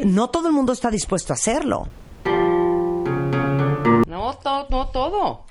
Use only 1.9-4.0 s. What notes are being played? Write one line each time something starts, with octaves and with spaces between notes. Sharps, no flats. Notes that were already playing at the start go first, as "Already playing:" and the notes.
F3 G3
C#3
C#3
D3
A#2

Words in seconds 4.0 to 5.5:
No, to- no todo.